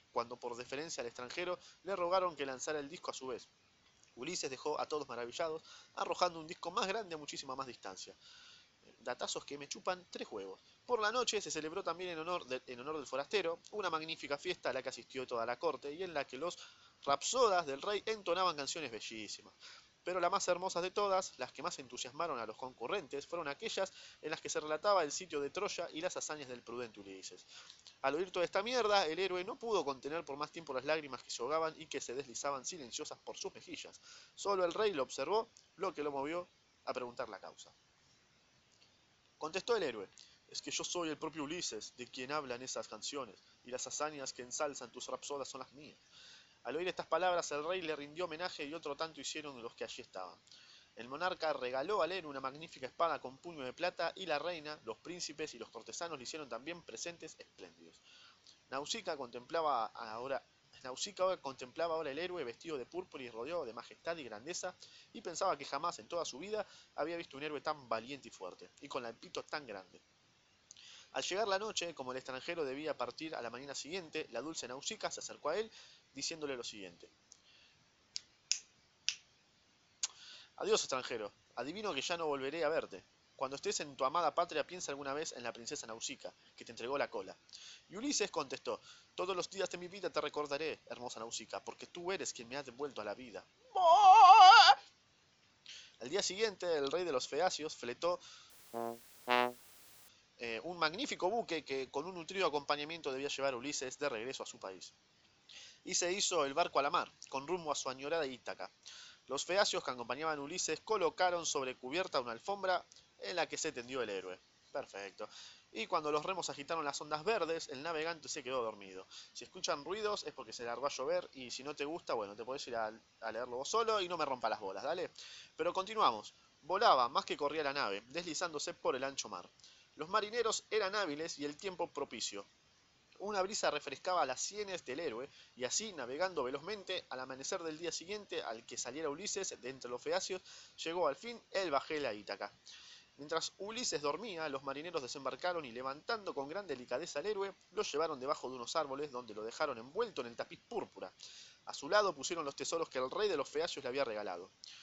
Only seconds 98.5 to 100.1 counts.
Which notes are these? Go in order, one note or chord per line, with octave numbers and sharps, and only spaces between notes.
A#2
B2